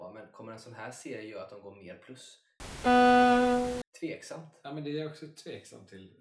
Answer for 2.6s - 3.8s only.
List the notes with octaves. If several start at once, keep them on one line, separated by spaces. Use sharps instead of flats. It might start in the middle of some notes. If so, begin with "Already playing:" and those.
B3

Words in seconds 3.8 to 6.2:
Tveksamt. Ja, men det är jag också tveksam till.